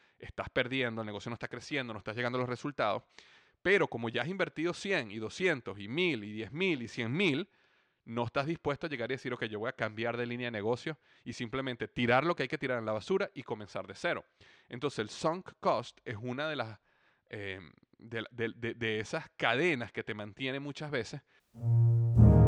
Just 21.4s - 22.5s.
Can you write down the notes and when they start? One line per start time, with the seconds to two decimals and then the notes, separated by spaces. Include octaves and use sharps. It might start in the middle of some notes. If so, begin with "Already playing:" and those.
21.57 A#2
22.17 A1 D2 G#2 D#3 G#3 A#3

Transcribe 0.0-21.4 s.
estás perdiendo, el negocio no está creciendo, no estás llegando a los resultados, pero como ya has invertido 100 y 200 y 1000 y 10 mil y 100 mil, no estás dispuesto a llegar y decir, ok, yo voy a cambiar de línea de negocio y simplemente tirar lo que hay que tirar en la basura y comenzar de cero. Entonces el sunk cost es una de las Em, de, esas cadenas que te mantienen muchas veces